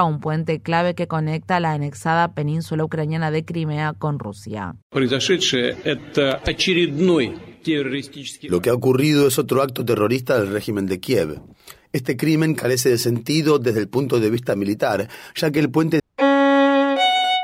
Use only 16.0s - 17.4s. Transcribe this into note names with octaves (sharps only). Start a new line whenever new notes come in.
C#4
F#5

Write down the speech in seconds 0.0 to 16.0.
un puente clave que conecta la anexada península ucraniana de Crimea con Rusia. Lo que ha ocurrido es otro acto terrorista del régimen de Kiev. Este crimen carece de sentido desde el punto de vista militar, ya que el puente